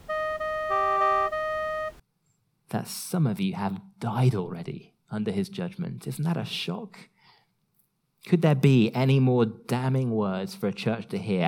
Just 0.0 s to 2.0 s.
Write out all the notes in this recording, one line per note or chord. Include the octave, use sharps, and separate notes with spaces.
D#5
D#5
G4
D#5
D#5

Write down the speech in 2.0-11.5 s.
that some of you have died already under his judgment. Isn't that a shock? Could there be any more damning words for a church to hear?